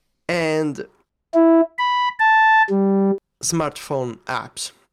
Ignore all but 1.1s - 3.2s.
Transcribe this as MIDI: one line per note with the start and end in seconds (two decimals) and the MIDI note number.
1.34 1.61 64
1.79 2.09 83
2.19 2.62 81
2.70 3.11 55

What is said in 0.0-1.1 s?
and